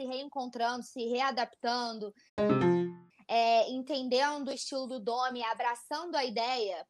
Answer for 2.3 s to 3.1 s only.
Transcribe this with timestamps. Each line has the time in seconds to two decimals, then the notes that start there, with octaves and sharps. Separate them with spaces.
2.38 G#3
2.49 C3
2.61 F3